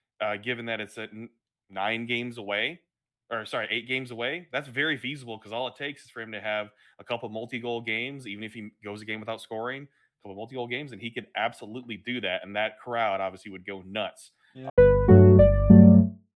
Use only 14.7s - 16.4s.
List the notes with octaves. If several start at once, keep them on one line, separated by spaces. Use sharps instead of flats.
G1 B4
G2 F#3 A3 F#4
G1 D5
G2 F#3 A3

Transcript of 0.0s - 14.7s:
uh, given that it's at nine games away, or sorry, eight games away, that's very feasible because all it takes is for him to have a couple multi-goal games, even if he goes a game without scoring, a couple multi-goal games, and he could absolutely do that. And that crowd obviously would go nuts uh, yeah.